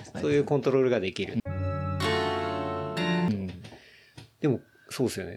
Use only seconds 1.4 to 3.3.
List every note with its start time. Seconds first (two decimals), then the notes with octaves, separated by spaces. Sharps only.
1.46 F#2 D3 C#4 E6
2.00 A3 F4 F#4
2.97 F3 F#3 D4 A5 A#5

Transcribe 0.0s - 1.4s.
そういうコントロールができると。